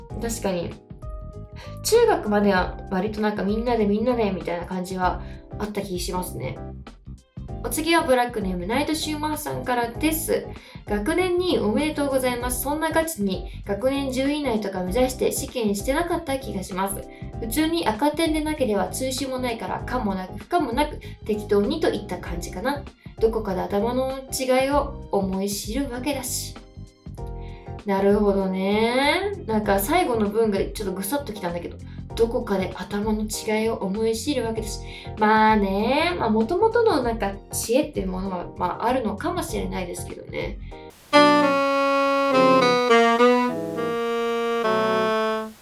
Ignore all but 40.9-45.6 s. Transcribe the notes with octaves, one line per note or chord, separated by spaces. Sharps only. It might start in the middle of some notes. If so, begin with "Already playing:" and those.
B2 F#3 D4
C#4
F#2 C#3 F3 C4
B3
A#3
B3
G#2 E3
A#3
B2 F#3 A3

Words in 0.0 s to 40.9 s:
確かに。中学までは割となんかみんなでみんなでみたいな感じはあった気しますね。お次はブラックネームナイトシューマーさんからです。学年におめでとうございます。そんなガチに学年10位以内とか目指して試験してなかった気がします。普通に赤点でなければ通信もないからかもなく不可もなく適当にといった感じかな。どこかで頭の違いを思い知るわけだし。なるほどね。なんか最後の文がちょっとぐさっときたんだけど、どこかで頭の違いを思い知るわけです。まあね、まあ元々のなんか知恵っていうものは、まああるのかもしれないですけどね。